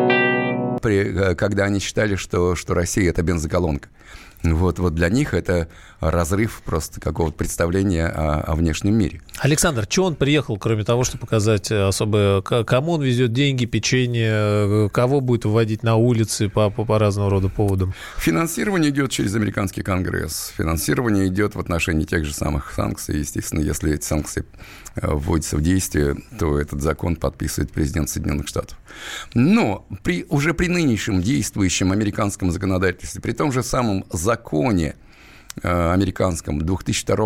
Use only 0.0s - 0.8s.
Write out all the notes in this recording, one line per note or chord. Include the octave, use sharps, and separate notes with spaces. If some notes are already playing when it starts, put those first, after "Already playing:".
Already playing: C#2 B2 F#3
G4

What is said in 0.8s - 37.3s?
при, э, когда они считали, что, что Россия– это бензоколонка. Вот, вот для них это разрыв просто какого-то представления о, о внешнем мире. Александр, что он приехал, кроме того, чтобы показать э, особо, кому он везет деньги, печенье, э, кого будет выводить на улицы по, по, по разного рода поводам? Финансирование идет через американский конгресс. Финансирование идет в отношении тех же самых санкций. Естественно, если эти санкции э, вводятся в действие, то этот закон подписывает президент Соединенных Штатов. Но при, уже при нынешнем действующем американском законодательстве, при том же самом законе э, американском 2002